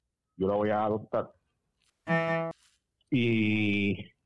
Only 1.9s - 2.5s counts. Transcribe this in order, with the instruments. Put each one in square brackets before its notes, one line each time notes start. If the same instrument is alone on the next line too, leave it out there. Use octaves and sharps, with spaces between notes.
[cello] E3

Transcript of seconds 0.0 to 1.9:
Yo la voy a adoptar.